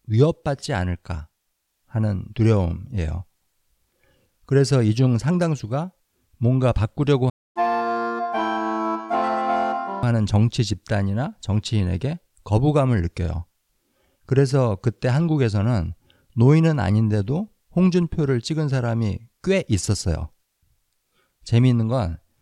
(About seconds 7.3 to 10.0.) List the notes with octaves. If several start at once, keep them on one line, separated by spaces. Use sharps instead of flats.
A#3 F4 A5
A3 E4 G5
A3 C4 F4 F5
E5
E5
F5
G3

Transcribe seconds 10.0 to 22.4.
하는 정치 집단이나 정치인에게 거부감을 느껴요. 그래서 그때 한국에서는 노인은 아닌데도 홍준표를 찍은 사람이 꽤 있었어요. 재미있는 건